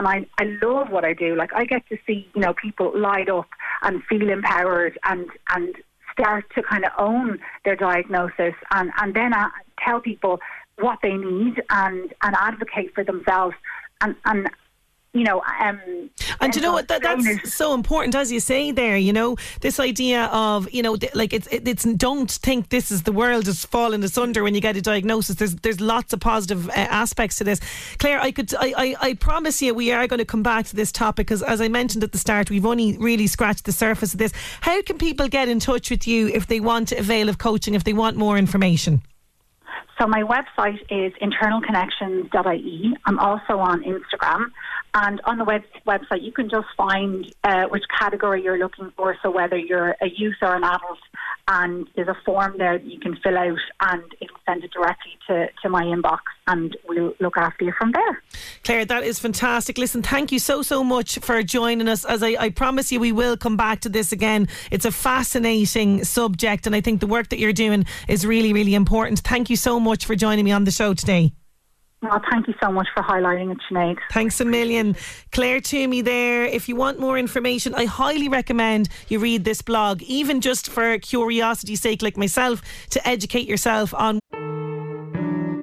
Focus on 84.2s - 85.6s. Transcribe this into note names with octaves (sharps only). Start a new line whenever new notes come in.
D#3 A4
E3 F#3 D4